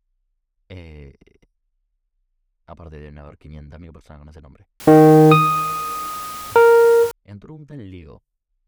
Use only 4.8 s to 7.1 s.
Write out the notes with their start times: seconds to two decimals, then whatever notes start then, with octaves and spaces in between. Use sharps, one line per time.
4.87 D#3
5.31 D#6
6.56 A#4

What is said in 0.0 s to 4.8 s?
Eh, aparte de haber 500.000 personas con ese nombre.